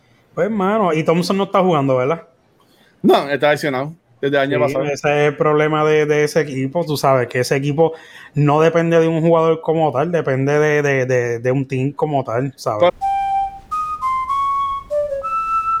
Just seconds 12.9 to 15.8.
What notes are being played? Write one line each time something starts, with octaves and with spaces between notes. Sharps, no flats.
G5
D#6
C6
C#6
D5
C#5
E6